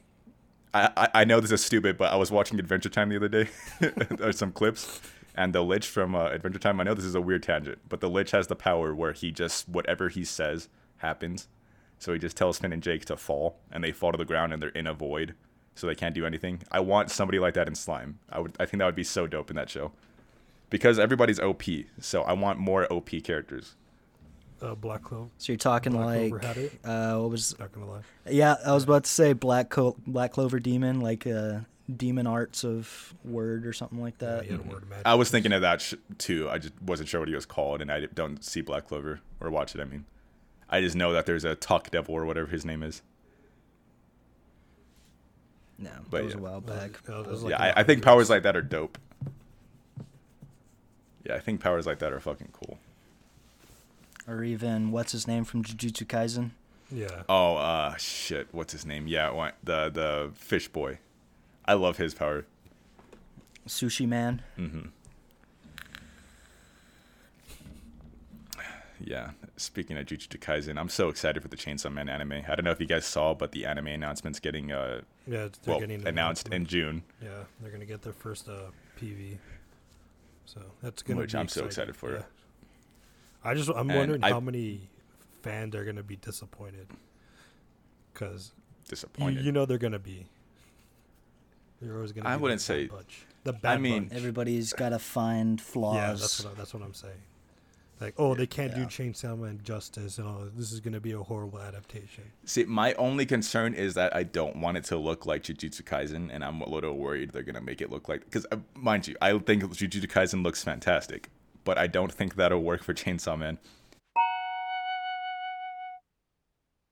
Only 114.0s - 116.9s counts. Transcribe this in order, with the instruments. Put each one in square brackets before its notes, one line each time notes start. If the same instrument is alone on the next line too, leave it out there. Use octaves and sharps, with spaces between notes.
[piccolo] F#5 [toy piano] A#5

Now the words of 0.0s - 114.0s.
I, I- know this is stupid, but I was watching Adventure Time the other day, or some clips, and the Lich from uh, Adventure Time. I know this is a weird tangent, but the Lich has the power where he just whatever he says happens. So he just tells Finn and Jake to fall, and they fall to the ground, and they're in a void, so they can't do anything. I want somebody like that in Slime. I would. I think that would be so dope in that show, because everybody's OP. So I want more OP characters. Uh, Black Clover. So you're talking Black like uh, what was? Not gonna lie. Yeah, I was about to say Black Co- Black Clover Demon, like uh, Demon Arts of Word or something like Yeah, that. he had a word magic. I was thinking of that sh- too. I just wasn't sure what he was called, and I don't see Black Clover or watch it. I mean, I just know that there's a Tuck Devil or whatever his name is. No, But that was yeah. a while back. Yeah, it was like yeah, in I, I think powers like that are dope. Yeah, I think powers like that are fucking cool. Or even what's his name from Jujutsu Kaisen? Yeah. Oh, uh, shit, what's his name? Yeah, what- the the fish boy. I love his power. Sushi Man. Mm hmm Yeah, speaking of Jujutsu Kaisen, I'm so excited for the Chainsaw Man anime. I don't know if you guys saw, but the anime announcement's getting uh Yeah, they're well getting announced in. June, Yeah, they're gonna get their first uh, PV. So that's gonna Which be I'm so excited for. Yeah. I just I'm And wondering I- how many fans are gonna be disappointed. Because disappointed. you know they're gonna be. They're always gonna. I be wouldn't say- bad bunch. the bad. I mean, bunch. Everybody's got to find flaws. yeah, that's what I, that's what I'm saying. Like, oh, they can't do Chainsaw Man justice. Oh, this is gonna be a horrible adaptation. See, my only concern is that I don't want it to look like Jujutsu Kaisen, and I'm a little worried they're gonna make it look like. Because uh, mind you, I think Jujutsu Kaisen looks fantastic, but I don't think that'll work for Chainsaw Man.